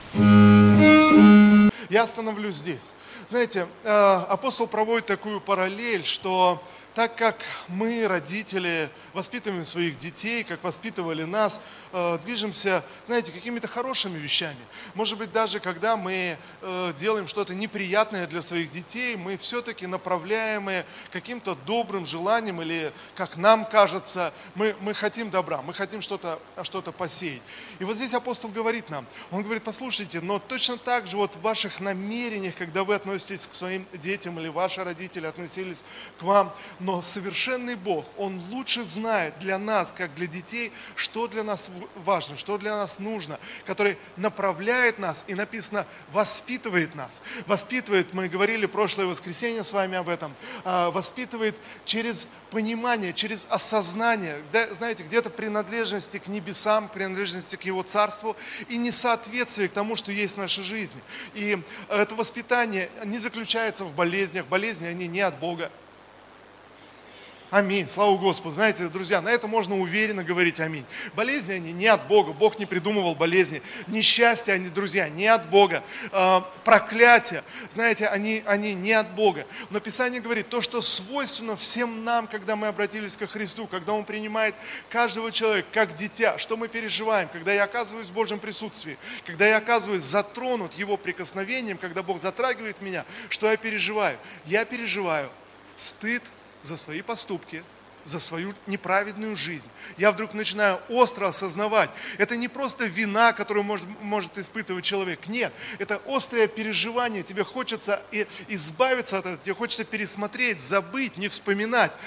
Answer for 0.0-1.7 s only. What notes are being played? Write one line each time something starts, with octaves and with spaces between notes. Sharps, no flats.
G#2
D#4
G#3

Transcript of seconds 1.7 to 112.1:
Я остановлюсь здесь. Знаете, э, апостол проводит такую параллель, что так как мы, родители, воспитываем своих детей, как воспитывали нас, э, движемся, знаете, какими-то хорошими вещами. Может быть, даже когда мы э, делаем что-то неприятное для своих детей, мы все-таки направляемые каким-то добрым желанием или, как нам кажется, мы, мы хотим добра, мы хотим что-то что посеять. И вот здесь апостол говорит нам, он говорит, послушайте, но точно так же вот в ваших намерениях, когда вы относитесь к своим детям или ваши родители относились к вам, но совершенный Бог, Он лучше знает для нас, как для детей, что для нас важно, что для нас нужно, который направляет нас и написано, воспитывает нас. Воспитывает, мы говорили прошлое воскресенье с вами об этом, а, воспитывает через понимание, через осознание, знаете, где-то принадлежности к небесам, принадлежности к Его Царству и несоответствие к тому, что есть в нашей жизни. И это воспитание не заключается в болезнях, болезни они не от Бога, Аминь. Слава Господу. Знаете, друзья, на это можно уверенно говорить аминь. Болезни они не от Бога. Бог не придумывал болезни. Несчастья они, друзья, не от Бога. Э, проклятия, знаете, они, они не от Бога. Но Писание говорит, то, что свойственно всем нам, когда мы обратились ко Христу, когда Он принимает каждого человека как дитя, что мы переживаем, когда я оказываюсь в Божьем присутствии, когда я оказываюсь затронут Его прикосновением, когда Бог затрагивает меня, что я переживаю? Я переживаю стыд, за свои поступки, за свою неправедную жизнь. Я вдруг начинаю остро осознавать, это не просто вина, которую может, может испытывать человек. Нет, это острое переживание. Тебе хочется избавиться от этого, тебе хочется пересмотреть, забыть, не вспоминать.